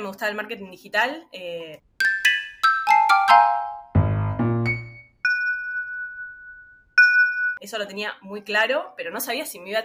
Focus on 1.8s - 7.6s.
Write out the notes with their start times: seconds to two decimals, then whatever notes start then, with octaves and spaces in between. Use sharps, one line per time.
2.00 G6 A6
2.25 G#6 A6 B6 D#7 E7 F#7
2.64 E6 G6
2.87 G#5 A5 C7
3.09 G5 D6 F6 D7
3.28 F5 G#5 A#5 C6 E6 G6
3.95 G#1
4.39 A#2
4.66 C#7
5.25 F#6
6.98 F#6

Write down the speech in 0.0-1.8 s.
gustaba el marketing digital, eh,